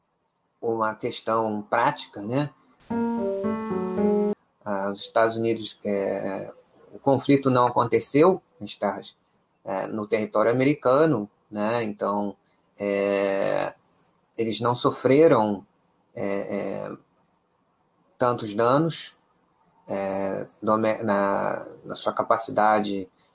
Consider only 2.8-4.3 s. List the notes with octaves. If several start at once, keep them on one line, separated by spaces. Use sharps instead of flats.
A#3
G3
A3
F#3
G#3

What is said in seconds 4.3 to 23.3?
Ah, os Estados Unidos, é, o conflito não aconteceu está, é, no território americano, né? Então, é, eles não sofreram é, é tantos danos é, na, na, sua capacidade